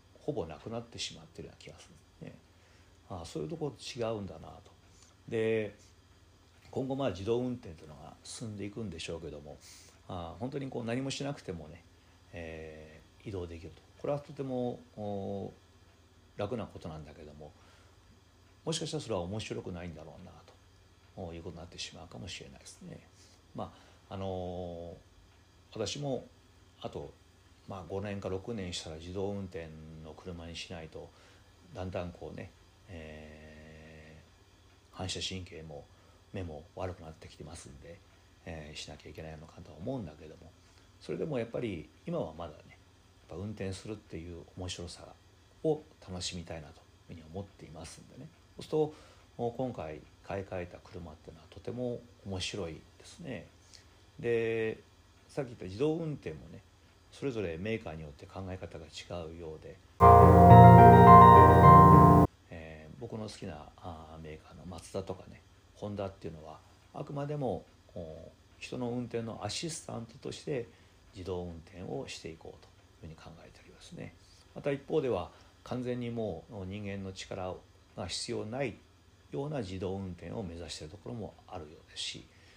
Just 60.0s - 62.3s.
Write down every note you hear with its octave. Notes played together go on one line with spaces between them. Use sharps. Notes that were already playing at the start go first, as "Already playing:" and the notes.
Already playing: A#1 F2 A#2 G5 A#5 C6 D6
F1
A#2 A#5
F5
A#1 G5
A#5
F2 C6
A#5
F1 G5
A#5
D3 C6
D2